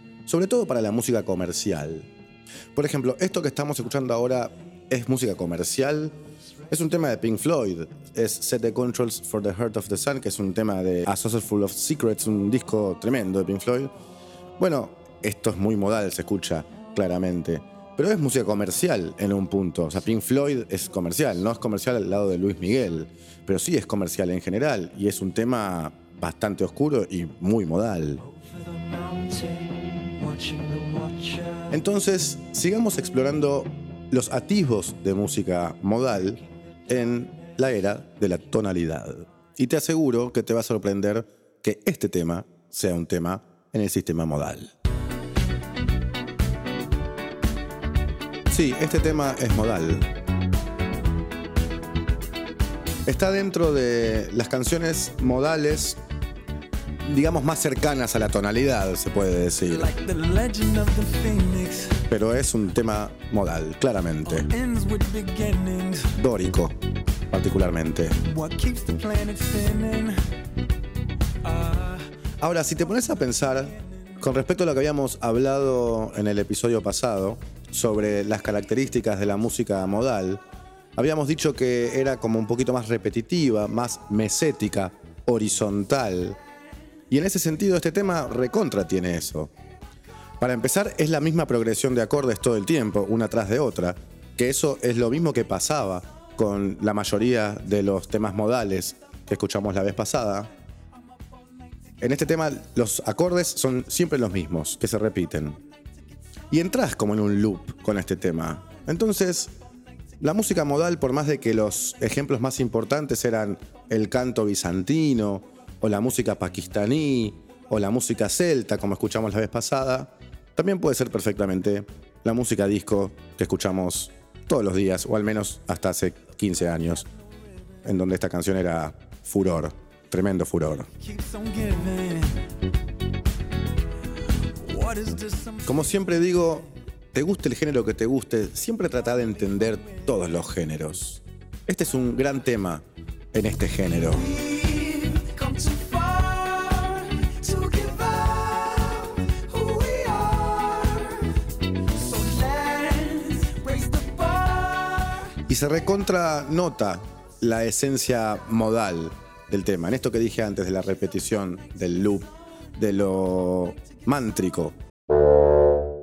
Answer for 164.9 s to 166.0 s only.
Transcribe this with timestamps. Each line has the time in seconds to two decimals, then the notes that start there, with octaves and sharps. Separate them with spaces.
165.10 D2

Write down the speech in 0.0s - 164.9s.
sobre todo para la música comercial. Por ejemplo, esto que estamos escuchando ahora es música comercial. Es un tema de Pink Floyd, es Set the Controls for the Heart of the Sun, que es un tema de A Saucer Full of Secrets, un disco tremendo de Pink Floyd. Bueno, esto es muy modal, se escucha claramente, pero es música comercial en un punto. O sea, Pink Floyd es comercial, no es comercial al lado de Luis Miguel, pero sí es comercial en general y es un tema bastante oscuro y muy modal. Entonces, sigamos explorando los atisbos de música modal en la era de la tonalidad. Y te aseguro que te va a sorprender que este tema sea un tema en el sistema modal. Sí, este tema es modal. Está dentro de las canciones modales digamos, más cercanas a la tonalidad, se puede decir. Pero es un tema modal, claramente. Dórico, particularmente. Ahora, si te pones a pensar, con respecto a lo que habíamos hablado en el episodio pasado, sobre las características de la música modal, habíamos dicho que era como un poquito más repetitiva, más mesética, horizontal, y en ese sentido este tema recontra tiene eso. Para empezar, es la misma progresión de acordes todo el tiempo, una tras de otra, que eso es lo mismo que pasaba con la mayoría de los temas modales que escuchamos la vez pasada. En este tema los acordes son siempre los mismos, que se repiten. Y entras como en un loop con este tema. Entonces, la música modal, por más de que los ejemplos más importantes eran el canto bizantino, o la música pakistaní, o la música celta, como escuchamos la vez pasada, también puede ser perfectamente la música disco que escuchamos todos los días, o al menos hasta hace 15 años, en donde esta canción era furor tremendo furor. Como siempre digo, te guste el género que te guste, siempre trata de entender todos los géneros. Este es un gran tema en este género. Y se recontra nota la esencia modal del tema. En esto que dije antes de la repetición, del loop, de lo mántrico